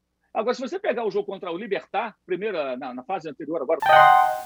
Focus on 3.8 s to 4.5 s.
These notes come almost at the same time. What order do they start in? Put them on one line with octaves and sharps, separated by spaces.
A5 G5 D#5 F#5 C6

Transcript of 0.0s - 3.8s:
Agora, se você pegar o jogo contra o Libertar, primeira, na, na fase anterior agora